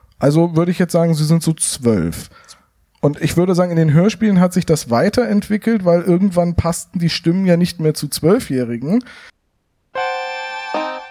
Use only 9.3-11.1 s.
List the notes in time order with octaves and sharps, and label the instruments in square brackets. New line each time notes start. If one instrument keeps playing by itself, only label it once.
[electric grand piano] C5 F#5 [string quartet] G5 A5 D6
[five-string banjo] C4 D#4